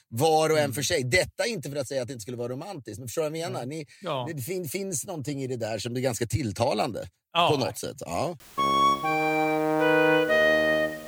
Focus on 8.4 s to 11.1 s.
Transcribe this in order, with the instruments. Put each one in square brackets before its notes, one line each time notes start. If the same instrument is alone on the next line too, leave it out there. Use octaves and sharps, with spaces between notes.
[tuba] C#2 [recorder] C#6
[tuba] D#3 [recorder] G5
[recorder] B4
[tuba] D#2 [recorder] D#5